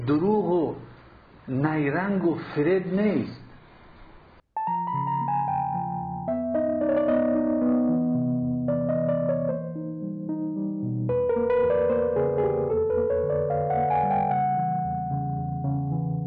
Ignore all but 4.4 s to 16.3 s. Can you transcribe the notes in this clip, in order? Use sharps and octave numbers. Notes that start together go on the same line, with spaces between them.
A5
F3 A#5
B5
C#3
A#5
A#3
G#5
E2 G5
F3
E2
B3 E5
D#4 D#5
D#4 D5
C#5
D5
B3 D#5
D#4
B3
E3
C3
E2
E3 D5
D#5
E3
D5
E3
C#5
A#3 C5
D#4
G3
D#4
G3
B2
E2 B4
A#4
A#3
B4
E2
D5
A#3 C5
C#3 G#4
G#4
E2 G4
F2 A4
B4
A#3
C#5
D3
D5
D3 F5
F#5
A#3
G#5
G3
G5
C#3 F#5
E3
E2
C#3
E2
C#3
E3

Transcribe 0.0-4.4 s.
دروغ و نیرنگ و فرد نیست.